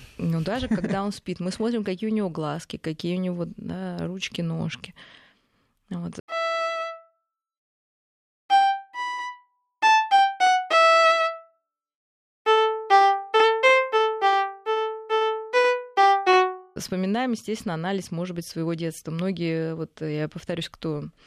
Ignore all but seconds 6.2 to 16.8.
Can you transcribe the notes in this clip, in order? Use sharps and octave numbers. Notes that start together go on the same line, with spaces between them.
E5
G5
B5
A5
G5
F#5
E5
A4
G4
A4
C5
A4
G4
A4
A4
B4
G4
F#4